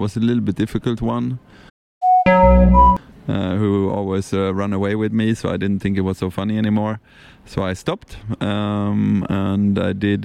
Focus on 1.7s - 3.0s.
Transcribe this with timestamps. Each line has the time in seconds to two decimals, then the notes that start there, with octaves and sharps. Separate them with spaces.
2.02 F#5
2.26 F#3 C#5
2.43 B1
2.73 B5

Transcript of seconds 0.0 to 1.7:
was a little bit difficult one.